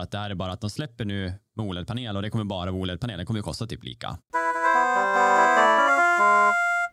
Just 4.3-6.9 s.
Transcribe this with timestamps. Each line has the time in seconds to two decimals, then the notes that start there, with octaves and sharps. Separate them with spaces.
4.34 E4 B4
4.54 E4
4.64 C5
4.75 B3
4.95 G3
5.15 B3
5.37 E4
5.56 A3 D5
5.77 C#4
5.88 F5
5.98 F4
6.18 G#3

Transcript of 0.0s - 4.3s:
att det här är bara att de släpper nu med OLED-panel och det kommer bara vara OLED-panel, det kommer ju kosta typ lika